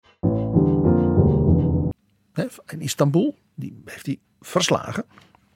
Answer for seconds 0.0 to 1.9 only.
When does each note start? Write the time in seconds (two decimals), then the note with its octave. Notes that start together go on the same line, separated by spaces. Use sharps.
0.23 A1 A2 E3
0.53 E2 D3 G3
0.84 F2 D3 F3 A#3 F4
1.15 E1 D2 D3 G3 A#3
1.47 F1 E2 D3